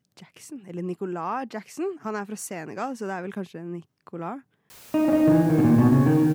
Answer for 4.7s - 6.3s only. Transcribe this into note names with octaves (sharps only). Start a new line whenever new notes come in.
D#4
C#4
D#4
D#3
E3
D#3
B2
A#2
B2
C#3
D#3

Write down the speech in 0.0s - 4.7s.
Jackson, eller Nicolas Jackson. Han er fra Senegal, så det er vel kanskje Nicolas.